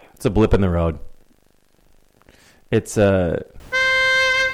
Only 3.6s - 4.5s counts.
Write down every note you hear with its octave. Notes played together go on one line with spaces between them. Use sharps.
C5